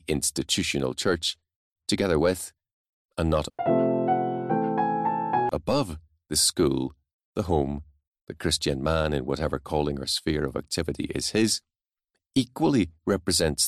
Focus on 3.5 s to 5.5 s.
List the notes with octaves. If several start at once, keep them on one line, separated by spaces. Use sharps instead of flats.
F5
C3 F3 A3 C4 E5
F#5
E3 A3 C4 G5
G#5
A5
B2 G#5